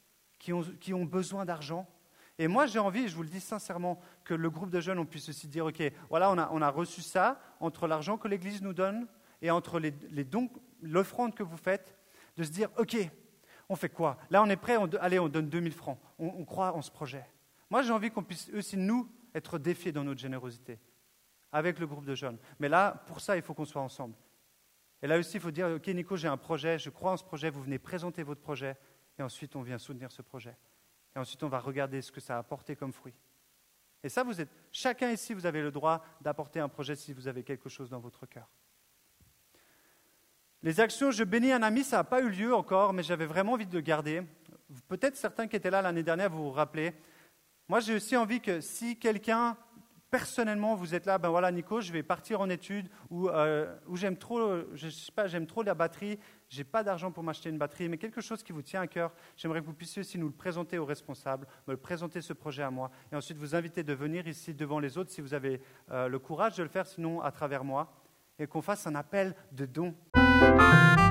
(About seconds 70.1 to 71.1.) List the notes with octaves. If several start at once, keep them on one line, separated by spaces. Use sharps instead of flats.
E1 B3 C4 B4
E4 G4 C5
F4 A4 C#6 D#6
C3 D#3 E3 G6
G1 G#2 F3 G4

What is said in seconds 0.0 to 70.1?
qui ont besoin d'argent. Et moi, j'ai envie, je vous le dis sincèrement, que le groupe de jeunes, on puisse aussi dire, OK, voilà, on a, reçu ça, entre l'argent que l'Église nous donne et entre les, dons, l'offrande que vous faites, de se dire, OK, on fait quoi? Là, on est prêt, allez, on donne 2000 francs. On, croit en ce projet. Moi, j'ai envie qu'on puisse aussi, nous, être défiés dans notre générosité, avec le groupe de jeunes. Mais là, pour ça, il faut qu'on soit ensemble. Et là aussi, il faut dire, OK, Nico, j'ai un projet, je crois en ce projet, vous venez présenter votre projet, et ensuite, on vient soutenir ce projet. Et ensuite, on va regarder ce que ça a apporté comme fruit. Et ça, vous êtes, chacun ici, vous avez le droit d'apporter un projet si vous avez quelque chose dans votre cœur. Les actions Je bénis un ami, ça n'a pas eu lieu encore, mais j'avais vraiment envie de le garder. Peut-être certains qui étaient là l'année dernière, vous vous rappelez. Moi, j'ai aussi envie que si quelqu'un personnellement, vous êtes là, ben voilà, Nico, je vais partir en études, ou, euh, j'aime trop, je sais pas, j'aime trop la batterie, j'ai pas d'argent pour m'acheter une batterie, mais quelque chose qui vous tient à cœur, j'aimerais que vous puissiez aussi nous le présenter aux responsables, me le présenter ce projet à moi, et ensuite vous inviter de venir ici devant les autres si vous avez euh, le courage de le faire, sinon à travers moi, et qu'on fasse un appel de don,